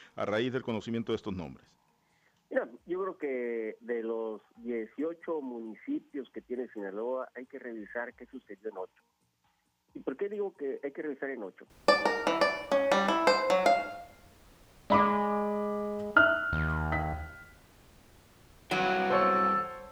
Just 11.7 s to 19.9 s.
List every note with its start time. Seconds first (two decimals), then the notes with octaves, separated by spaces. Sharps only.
11.88 D5
12.05 A#4
12.27 E3
12.41 D5
12.72 C#4
12.92 G3
13.08 E4
13.27 C5
13.50 F#3
13.66 F5
14.90 G#3 D5 B5 D6
16.16 E5 F6 F#6
16.53 D#2
16.92 B6
18.71 G2 E3 F#3
19.10 A4 C5 C#5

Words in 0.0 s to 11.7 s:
a raíz del conocimiento de estos nombres. Mira, yo creo que de los 18 municipios que tiene Sinaloa hay que revisar qué sucedió en 8. ¿Y por qué digo que hay que revisar en 8?